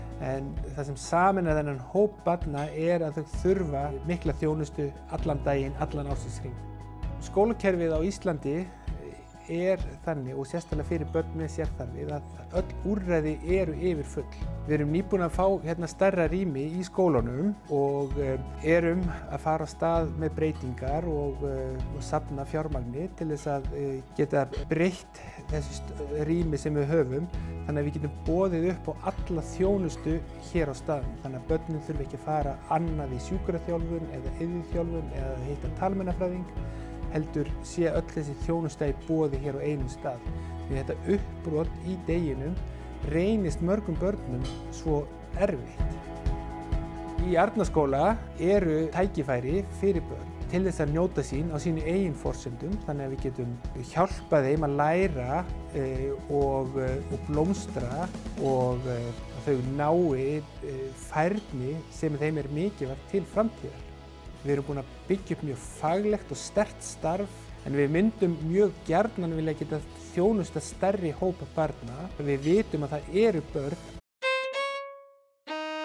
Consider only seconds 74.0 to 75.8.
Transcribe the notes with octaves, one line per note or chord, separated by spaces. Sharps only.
C5
C#5
D#4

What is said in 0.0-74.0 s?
en það sem samin að þennan hóp barna er að þau þurfa mikla þjónustu allan daginn, allan ásinsring. Skólakerfið á Íslandi er þannig og sérstaklega fyrir börn með sérþarfið að öll úrræði eru yfir full. Við erum nýbúin að fá hérna stærra rými í skólunum og eh, erum að fara á stað með breytingar og, eh, og sapna fjármagni til þess að eh, geta breytt þessu rými sem við höfum. Þannig að við getum bóðið upp á alla þjónustu hér á staðum þannig að börnum þurfi ekki að fara annað í sjúkraþjálfun eða yðurþjálfun eða heita talmennafræðing heldur sé öll þessi þjónustæði bóði hér á einum stað. Því þetta uppbrott í deginum reynist mörgum börnum svo erfitt. Í Arnaskóla eru tækifæri fyrir börn til þess að njóta sín á sínu eigin fórsöndum þannig að við getum hjálpað þeim að læra e, og, e, og blómstra og e, að þau nái e, færni sem þeim er mikilvægt til framtíðar. Við erum búin að byggja upp mjög faglegt og stert starf en við myndum mjög gjarnan vilja geta þjónusta stærri hópa barna. Við vitum að það eru börn